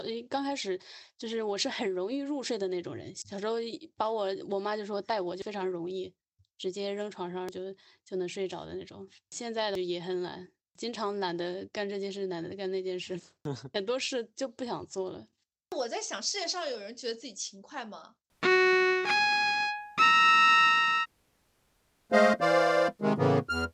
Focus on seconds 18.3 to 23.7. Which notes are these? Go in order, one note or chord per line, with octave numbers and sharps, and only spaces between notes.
F#4
G#5
A#5 E6
G#3 A3 C5 D#5 F5
E3 C5 D5 F5
C3 D#3 G#3
A2 C#3 E3 A#3 B3
E2 F6